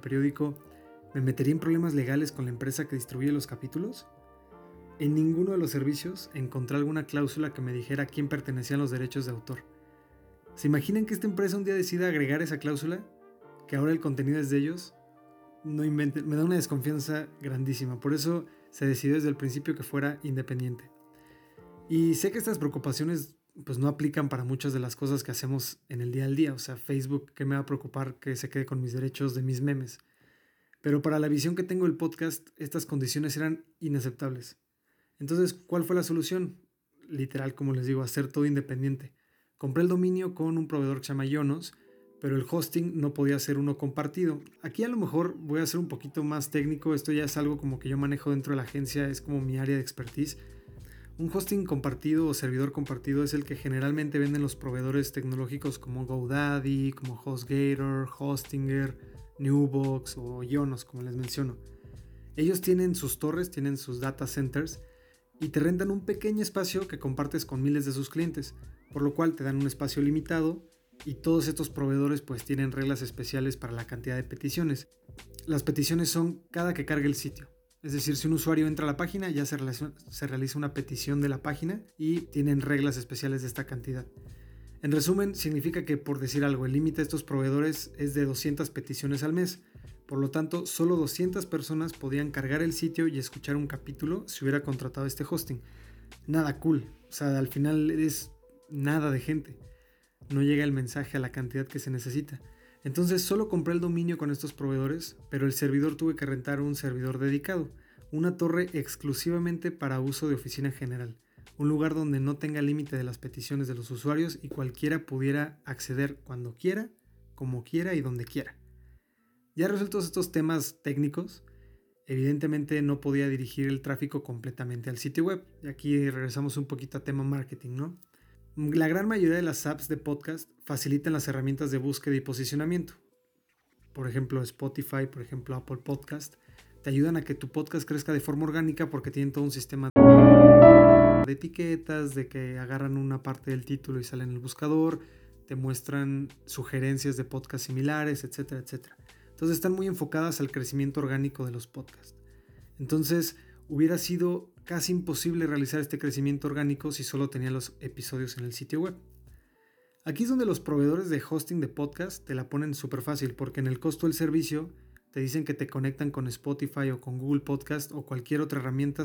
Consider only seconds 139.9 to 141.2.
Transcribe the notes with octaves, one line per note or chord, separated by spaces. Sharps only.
B1 B2 G#3 C#4 C#5
D4 D5
D4 D5
E4 E5